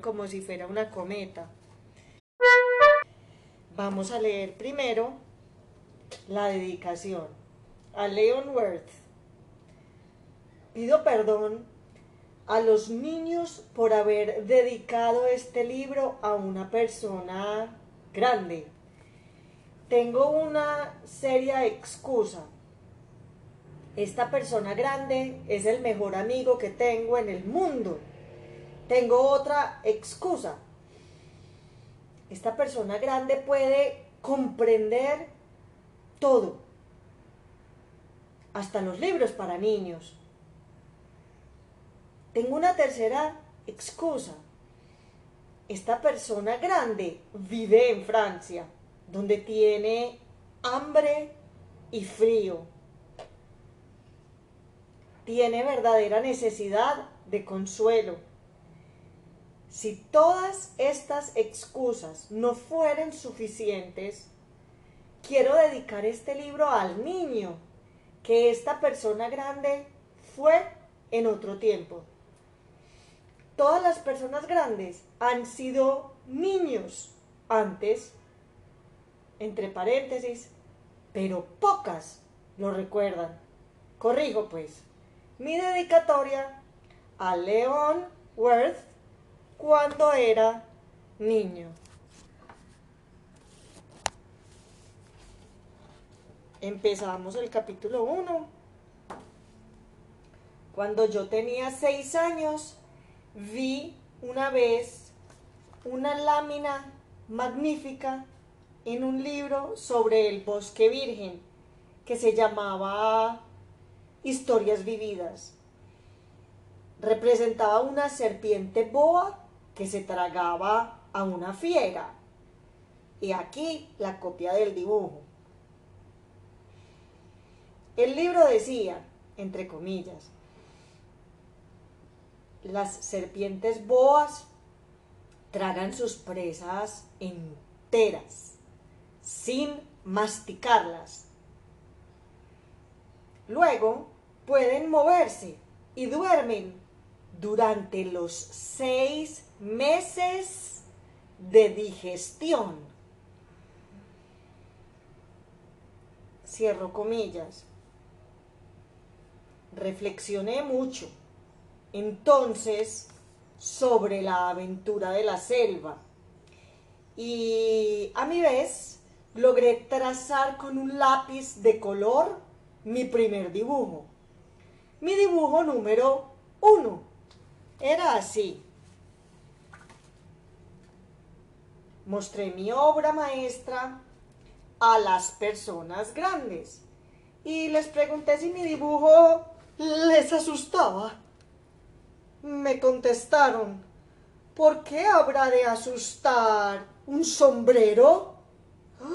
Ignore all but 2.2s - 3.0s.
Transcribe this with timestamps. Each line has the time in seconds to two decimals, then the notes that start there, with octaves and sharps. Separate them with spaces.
2.43 B4
2.81 D5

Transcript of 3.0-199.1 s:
Vamos a leer primero la dedicación a Leon Worth. Pido perdón a los niños por haber dedicado este libro a una persona grande tengo una seria excusa. Esta persona grande es el mejor amigo que tengo en el mundo. Tengo otra excusa. Esta persona grande puede comprender todo, hasta los libros para niños. Tengo una tercera excusa. Esta persona grande vive en Francia donde tiene hambre y frío. Tiene verdadera necesidad de consuelo. Si todas estas excusas no fueren suficientes, quiero dedicar este libro al niño que esta persona grande fue en otro tiempo. Todas las personas grandes han sido niños antes entre paréntesis, pero pocas lo recuerdan. Corrijo pues, mi dedicatoria a Leon Worth cuando era niño. Empezamos el capítulo 1. Cuando yo tenía seis años, vi una vez una lámina magnífica en un libro sobre el bosque virgen que se llamaba Historias vividas. Representaba una serpiente boa que se tragaba a una fiera. Y aquí la copia del dibujo. El libro decía, entre comillas, las serpientes boas tragan sus presas enteras sin masticarlas. Luego pueden moverse y duermen durante los seis meses de digestión. Cierro comillas. Reflexioné mucho entonces sobre la aventura de la selva y a mi vez logré trazar con un lápiz de color mi primer dibujo. Mi dibujo número uno era así. Mostré mi obra maestra a las personas grandes y les pregunté si mi dibujo les asustaba. Me contestaron, ¿por qué habrá de asustar un sombrero?